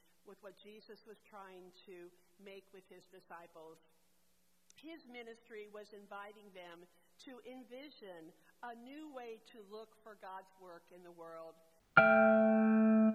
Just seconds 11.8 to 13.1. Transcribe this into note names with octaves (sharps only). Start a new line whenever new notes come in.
A3 E5 G5 F6